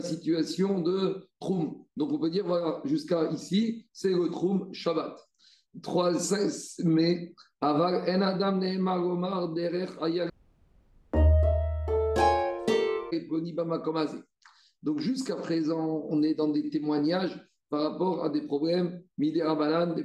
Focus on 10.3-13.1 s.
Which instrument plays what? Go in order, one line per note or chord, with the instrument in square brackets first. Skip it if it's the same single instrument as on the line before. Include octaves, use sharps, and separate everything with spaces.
[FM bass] D#2 [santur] D#5 A#5
[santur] E5
A4
[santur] F4 A#4 [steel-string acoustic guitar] C#5 G5 G#5
[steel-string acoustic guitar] G4 A4 [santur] A#4 D6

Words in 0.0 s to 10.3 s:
situation de Troum. Donc on peut dire, voilà, jusqu'à ici, c'est le Troum Shabbat. 3, 16 mai, en Adam